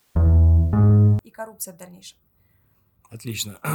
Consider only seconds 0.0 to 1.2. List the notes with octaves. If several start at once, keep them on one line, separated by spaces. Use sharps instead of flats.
E2
G#2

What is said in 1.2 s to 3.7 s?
и коррупция в дальнейшем. Отлично.